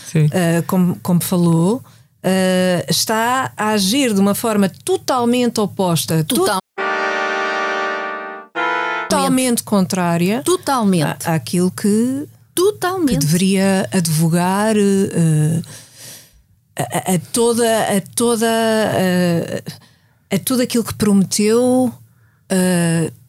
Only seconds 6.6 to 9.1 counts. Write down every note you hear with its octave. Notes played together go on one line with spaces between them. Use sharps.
G3 A3 A#3 D4 D#4 G4
E3 A#3 E4 F4 A4 B4